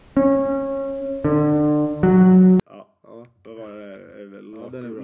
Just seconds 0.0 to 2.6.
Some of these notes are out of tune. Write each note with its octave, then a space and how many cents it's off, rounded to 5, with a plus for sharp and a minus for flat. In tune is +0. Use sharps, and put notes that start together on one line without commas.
C#4 -25
D3 +30
F#3 +0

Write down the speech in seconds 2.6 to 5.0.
ja. Ja. Vad var det? Eh, Locker, är bra.